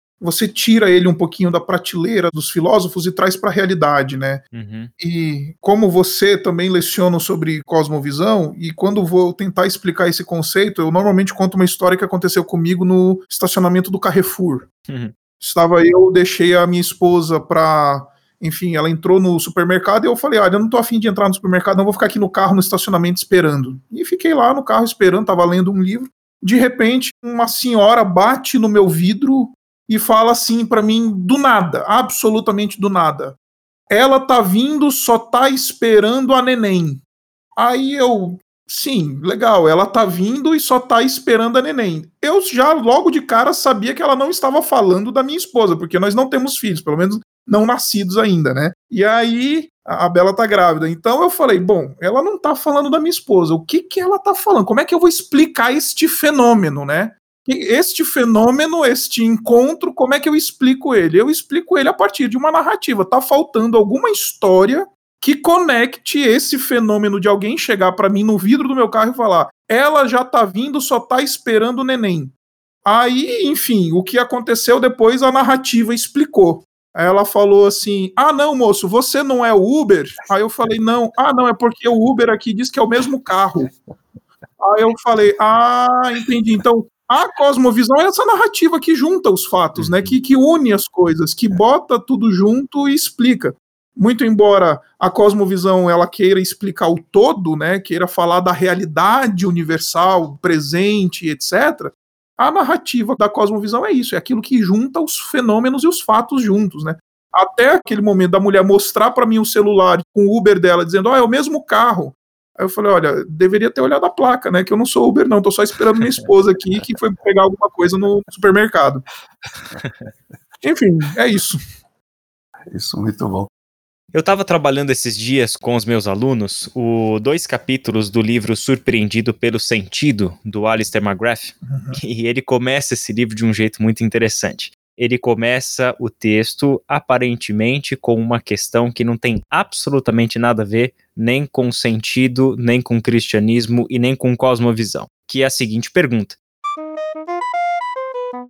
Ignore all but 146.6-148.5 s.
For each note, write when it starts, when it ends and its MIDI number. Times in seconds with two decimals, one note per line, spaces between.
146.64 146.73 86
146.77 146.97 63
146.97 147.12 75
147.15 147.22 63
147.27 147.37 65
147.41 147.52 83
147.54 147.80 77
147.80 147.95 83
147.95 148.09 72
148.14 148.29 71
148.33 148.43 59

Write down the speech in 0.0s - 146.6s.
Você tira ele um pouquinho da prateleira dos filósofos e traz para a realidade, né? Uhum. E como você também leciona sobre cosmovisão, e quando vou tentar explicar esse conceito, eu normalmente conto uma história que aconteceu comigo no estacionamento do Carrefour. Uhum. Estava eu, deixei a minha esposa para. Enfim, ela entrou no supermercado e eu falei: Olha, eu não tô afim de entrar no supermercado, não vou ficar aqui no carro no estacionamento esperando. E fiquei lá no carro esperando, tava lendo um livro. De repente, uma senhora bate no meu vidro e fala assim para mim, do nada, absolutamente do nada. Ela tá vindo, só tá esperando a neném. Aí eu, sim, legal, ela tá vindo e só tá esperando a neném. Eu já logo de cara sabia que ela não estava falando da minha esposa, porque nós não temos filhos, pelo menos não nascidos ainda, né? E aí a Bela tá grávida. Então eu falei, bom, ela não tá falando da minha esposa. O que que ela tá falando? Como é que eu vou explicar este fenômeno, né? Este fenômeno, este encontro, como é que eu explico ele? Eu explico ele a partir de uma narrativa. Tá faltando alguma história que conecte esse fenômeno de alguém chegar para mim no vidro do meu carro e falar: ela já tá vindo, só tá esperando o neném. Aí, enfim, o que aconteceu depois a narrativa explicou. Ela falou assim: Ah, não, moço, você não é o Uber? Aí eu falei: Não, ah, não, é porque o Uber aqui diz que é o mesmo carro. Aí eu falei: Ah, entendi. Então, a cosmovisão é essa narrativa que junta os fatos, né? Que, que une as coisas, que bota tudo junto e explica. Muito embora a cosmovisão ela queira explicar o todo, né? Queira falar da realidade universal, presente, etc. A narrativa da cosmovisão é isso, é aquilo que junta os fenômenos e os fatos juntos, né? Até aquele momento da mulher mostrar para mim o celular com o Uber dela, dizendo, ó, oh, é o mesmo carro. Aí eu falei, olha, deveria ter olhado a placa, né? Que eu não sou Uber, não, tô só esperando minha esposa aqui que foi pegar alguma coisa no supermercado. Enfim, é isso. Isso, muito bom. Eu estava trabalhando esses dias com os meus alunos o dois capítulos do livro Surpreendido pelo Sentido, do Alistair McGrath, uhum. e ele começa esse livro de um jeito muito interessante. Ele começa o texto aparentemente com uma questão que não tem absolutamente nada a ver nem com sentido, nem com cristianismo e nem com cosmovisão, que é a seguinte pergunta: